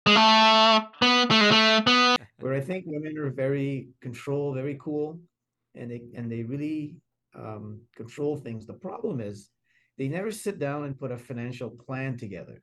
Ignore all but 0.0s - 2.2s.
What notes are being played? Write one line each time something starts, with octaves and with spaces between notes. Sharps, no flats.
G#3
A3
B3
A3
G#3
A3
B3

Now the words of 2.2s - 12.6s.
where I think women are very control, very cool, and they and they really um, control things. The problem is they never sit down and put a financial plan together.